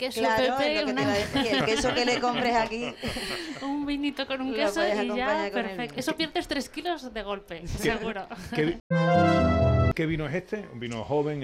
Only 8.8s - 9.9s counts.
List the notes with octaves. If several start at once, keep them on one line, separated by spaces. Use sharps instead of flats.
E3 C5
F5
G2
E5
E2
B2